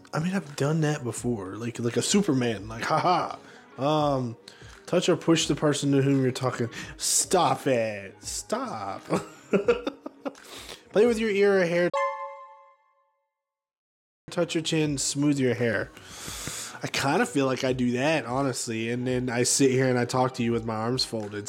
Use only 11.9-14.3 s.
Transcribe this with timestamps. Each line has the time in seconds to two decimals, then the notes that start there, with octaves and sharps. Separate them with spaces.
11.94 C#5 A5 C6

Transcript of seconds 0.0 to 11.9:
I mean, I've done that before, like like a Superman, like haha. Um, touch or push the person to whom you're talking. Stop it! Stop. Play with your ear or hair.